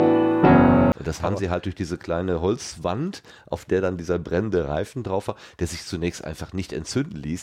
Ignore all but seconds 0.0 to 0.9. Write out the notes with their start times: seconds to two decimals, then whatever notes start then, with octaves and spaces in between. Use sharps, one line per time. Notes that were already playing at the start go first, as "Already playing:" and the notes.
Already playing: A2 E3 B3 D4 F#4
0.43 F#1 E2 B2 F#3 C#4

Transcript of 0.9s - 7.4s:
Und das haben sie halt durch diese kleine Holzwand, auf der dann dieser brennende Reifen drauf war, der sich zunächst einfach nicht entzünden ließ.